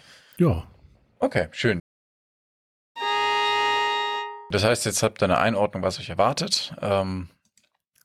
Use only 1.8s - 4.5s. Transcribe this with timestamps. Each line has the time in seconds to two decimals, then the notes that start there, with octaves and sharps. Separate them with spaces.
2.99 G#4 A#5